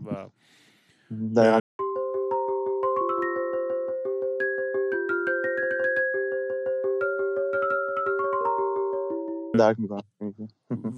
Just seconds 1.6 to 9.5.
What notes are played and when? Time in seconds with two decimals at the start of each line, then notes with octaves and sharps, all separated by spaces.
1.79 G4 C6
1.96 C5
2.14 G4
2.31 C5 A#5
2.48 G4
2.66 G4
2.83 C5 C6
2.96 F4 C#6
3.09 E6
3.17 F4 A#6
3.36 C5
3.53 C5
3.70 C5
3.88 C5
4.05 G4
4.22 C5
4.40 G4 G#6
4.58 C5
4.74 G4
4.92 F4 G6
5.09 F4 F6
5.27 C5 G6
5.44 C5 A#6
5.57 G#6
5.63 C5
5.71 G6
5.79 C5 G#6
5.97 C5 G#6
6.14 G4
6.32 C5
6.50 C5
6.66 C5
6.84 G4
7.01 C#5 F6
7.19 G4
7.36 C#5
7.53 C#5 F6
7.62 E6
7.70 C#5 F6
7.88 C#5
7.97 E6
8.06 G4 F6
8.19 C#5 C#6
8.33 C6
8.41 A#4 A#5
8.58 G4
8.76 G4
8.93 C#5
9.10 E4
9.28 E4